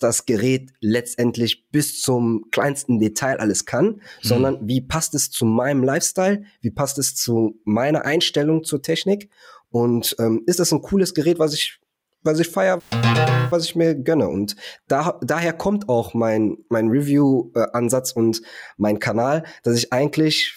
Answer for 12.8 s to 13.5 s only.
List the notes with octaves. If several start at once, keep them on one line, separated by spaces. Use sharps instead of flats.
A#2
A#2
B2 D#3
B2 D#3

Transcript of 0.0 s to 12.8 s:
das Gerät letztendlich bis zum kleinsten Detail alles kann, hm. sondern wie passt es zu meinem Lifestyle, wie passt es zu meiner Einstellung zur Technik und ähm, ist das ein cooles Gerät, was ich was ich feier,